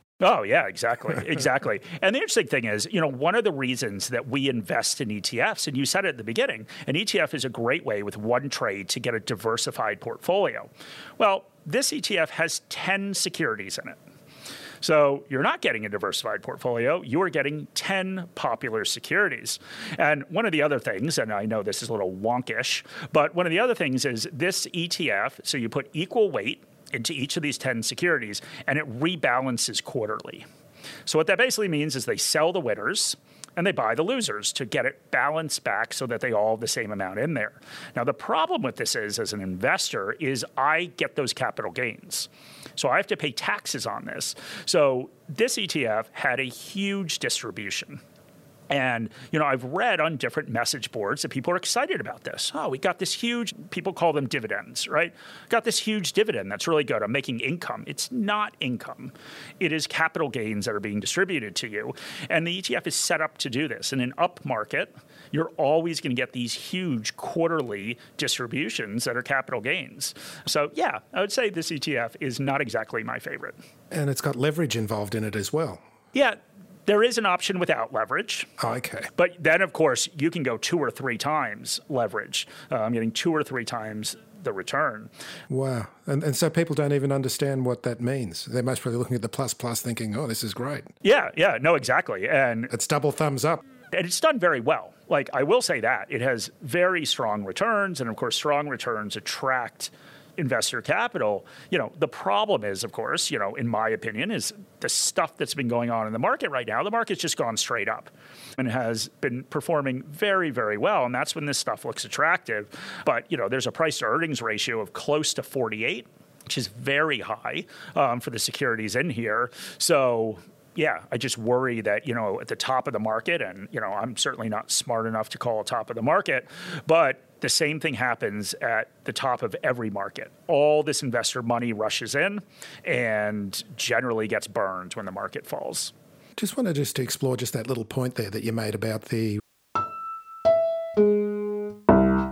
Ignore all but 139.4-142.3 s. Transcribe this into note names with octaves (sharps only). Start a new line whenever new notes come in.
E6
E5
G#3
C2